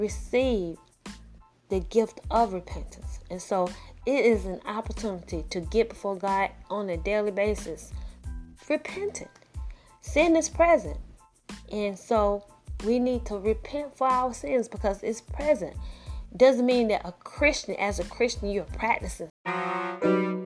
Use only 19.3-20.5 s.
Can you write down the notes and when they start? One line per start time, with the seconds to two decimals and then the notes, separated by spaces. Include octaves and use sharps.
19.46 F3 F#3 A#5 D#6
20.02 F#3 G3 D#4 B4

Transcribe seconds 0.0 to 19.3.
receive the gift of repentance. And so it is an opportunity to get before God on a daily basis, repentant. Sin is present. And so we need to repent for our sins because it's present. Doesn't mean that a Christian, as a Christian, you're practicing